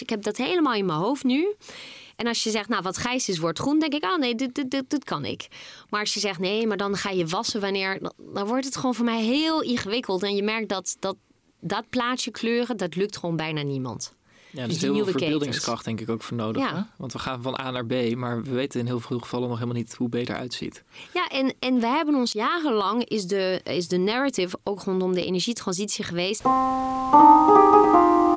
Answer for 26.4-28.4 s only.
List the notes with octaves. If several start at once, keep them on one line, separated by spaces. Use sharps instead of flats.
C4
D4
D#4
G#4
G4
G#4
G4
F4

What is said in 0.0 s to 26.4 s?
Ik heb dat helemaal in mijn hoofd nu. En als je zegt, nou wat grijs is, wordt groen, denk ik, oh nee, dit, dit, dit, kan ik. Maar als je zegt, nee, maar dan ga je wassen wanneer, dan wordt het gewoon voor mij heel ingewikkeld. En je merkt dat dat, dat plaatje kleuren, dat lukt gewoon bijna niemand. Ja, er is heel veel verbeeldingskracht denk ik ook voor nodig. Hè? Want we gaan van A naar B, maar we weten in heel veel gevallen nog helemaal niet hoe B eruit ziet. Ja, en, en we hebben ons jarenlang, is de, is de narrative ook rondom de energietransitie geweest.